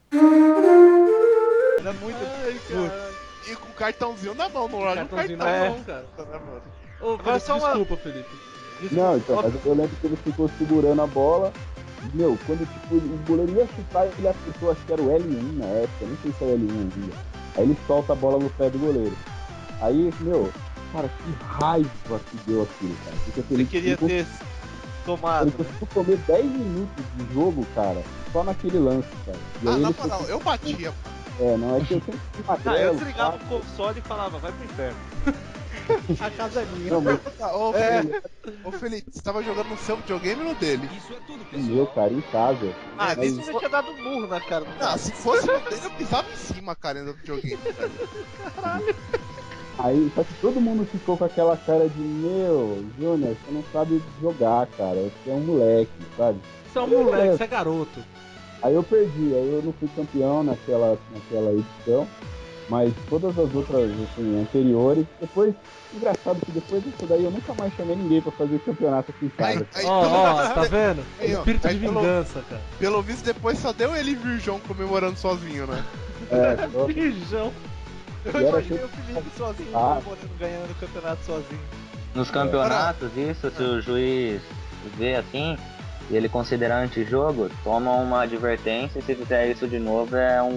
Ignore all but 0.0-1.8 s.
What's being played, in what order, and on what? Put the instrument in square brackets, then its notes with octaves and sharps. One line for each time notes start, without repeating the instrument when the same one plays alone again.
[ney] D4
D#4
G4
F4
A4
A#4
A4
A#4
C5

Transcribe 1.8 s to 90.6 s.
Era muito. Ai, cara. E com o cartãozinho na mão, não olha o Cartãozinho cartão. na mão, cara. Ô, Agora Felipe, só uma- desculpa, Felipe. Não, então, mas eu lembro que ele ficou segurando a bola. Meu, quando tipo, o goleiro ia chutar, ele apertou, acho que era o L1 na época, não sei se era o L1 ainda. Aí ele solta a bola no pé do goleiro. Aí, meu, cara, que raiva que deu aquilo, cara. Porque Ele queria ficou- ter tomado. Ele né? conseguiu comer 10 minutos de jogo, cara, só naquele lance, cara. E Ah, aí na ele moral, eu batia. É, não, é que eu sempre fui Ah, eu magrelo, desligava tá? o console e falava, vai pro inferno. A casa é minha. Não, mas Tá, Ô, É. Felipe, ô Felipe, você tava jogando no seu videogame ou no dele? o meu, cara, em casa. Ah, Mas- nisso já tinha dado um murro na cara do Ah, cara. se fosse no dele, eu pisava em cima, cara, do videogame. velho. Aí, só que todo mundo ficou com aquela cara de, meu, Júnior, você não sabe jogar, cara, você é um moleque, sabe? Você é um moleque, você é garoto. Aí eu perdi, aí eu não fui campeão naquela, naquela edição, mas todas as outras, assim, anteriores, depois, engraçado que depois disso daí eu nunca mais chamei ninguém pra fazer campeonato aqui em casa. Ó, pelo, ó, tá vendo? Aí, ó, Espírito aí de pelo- vingança, cara. pelo visto, depois só deu ele e Virgão comemorando sozinho, né? É, Bijão. Eu E imaginei que- o Felipe sozinho, Ah. ganhando o campeonato sozinho. Nos campeonatos, isso, se o juiz vê assim e ele considerar antijogo, toma uma advertência e se fizer isso de novo é um